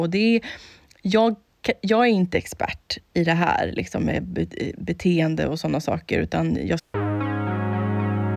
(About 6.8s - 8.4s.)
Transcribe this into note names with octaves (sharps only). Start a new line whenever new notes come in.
G#2
C#4
F#3
F#3
C#4